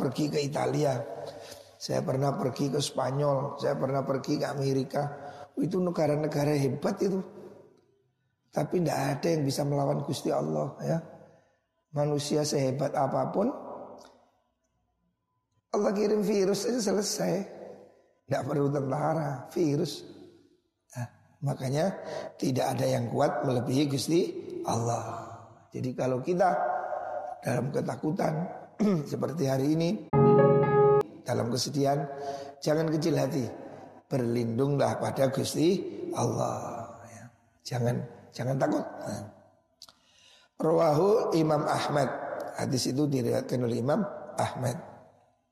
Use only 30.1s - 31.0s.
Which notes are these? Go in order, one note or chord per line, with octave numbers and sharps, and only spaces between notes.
D#2 C#3 F#3 G#4
C#5
G#4